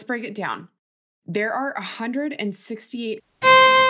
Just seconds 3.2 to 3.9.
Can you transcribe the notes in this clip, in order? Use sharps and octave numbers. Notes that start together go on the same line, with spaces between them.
C5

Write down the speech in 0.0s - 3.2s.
break it down. There are 168